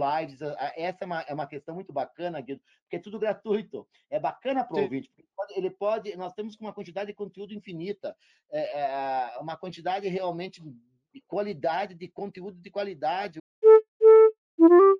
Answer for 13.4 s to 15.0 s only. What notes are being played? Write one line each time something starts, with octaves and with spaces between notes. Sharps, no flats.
A4
A4
E4
F4
G4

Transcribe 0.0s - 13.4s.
lives. Essa é uma, é uma questão muito bacana, Guido, porque é tudo gratuito. É bacana para o ouvinte. Ele pode, ele pode, nós temos uma quantidade de conteúdo infinita. É, é, uma quantidade realmente de qualidade, de conteúdo de qualidade